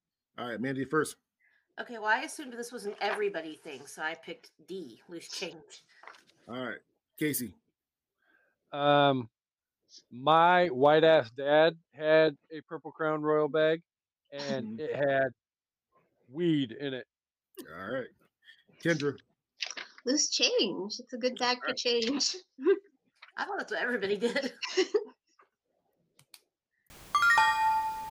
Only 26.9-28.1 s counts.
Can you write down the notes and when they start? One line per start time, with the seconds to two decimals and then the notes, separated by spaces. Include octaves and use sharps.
27.15 D6
27.22 F6
27.30 A#6
27.38 A5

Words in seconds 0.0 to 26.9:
All right, Mandy first. Okay, well, I assumed this was an everybody thing, so I picked D, loose change. All right, Casey. Um, my white ass dad had a purple crown royal bag, and it had weed in it. All right, Kendra. loose change. It's a good bag for change. I thought that's what everybody did.